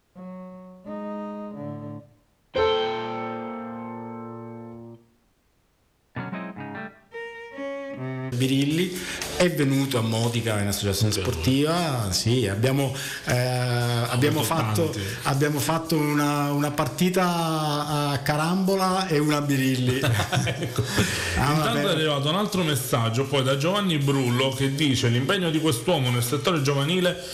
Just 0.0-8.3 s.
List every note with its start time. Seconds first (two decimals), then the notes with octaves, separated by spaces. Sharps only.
0.15 F#3
0.85 G#3 D#4
1.55 A2 D3
2.56 A#2 A4 C5 G5
6.16 B2 D3 F#3 C#4
6.32 F#3 G#3 C4 D#4 E4 D#5
6.56 G#2 C#3 D#4
6.75 G3 A3
7.13 A#4
7.53 C#4
7.97 C3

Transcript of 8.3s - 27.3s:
birilli, è venuto a Modica in associazione sportiva, sì, abbiamo, eh, abbiamo, fatto, abbiamo fatto una, una partita a carambola e una birilli. Ah, Intanto vabbè. è arrivato un altro messaggio poi da Giovanni Brullo che dice l'impegno di quest'uomo nel settore giovanile